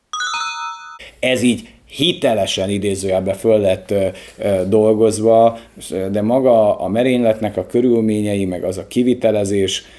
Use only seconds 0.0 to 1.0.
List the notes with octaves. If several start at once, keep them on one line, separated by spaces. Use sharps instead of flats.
D#6
F#6
E6
A#5
E6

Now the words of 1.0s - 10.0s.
Ez így hitelesen idézőjelben föl lett ö, ö, dolgozva, de maga a merényletnek a körülményei, meg az a kivitelezés,